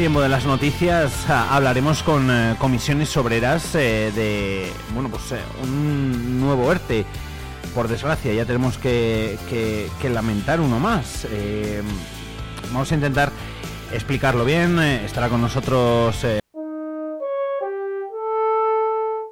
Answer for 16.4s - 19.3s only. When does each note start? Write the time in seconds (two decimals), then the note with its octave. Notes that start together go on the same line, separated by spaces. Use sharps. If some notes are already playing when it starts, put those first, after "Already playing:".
16.57 D#4
17.21 C#5
17.62 G4
18.11 A4